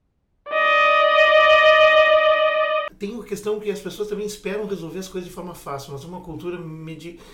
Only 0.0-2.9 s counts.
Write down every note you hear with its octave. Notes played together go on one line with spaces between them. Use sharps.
D5 D#5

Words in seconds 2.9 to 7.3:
Tem uma questão que as pessoas também esperam resolver as coisas de forma fácil. Nós temos uma cultura medi...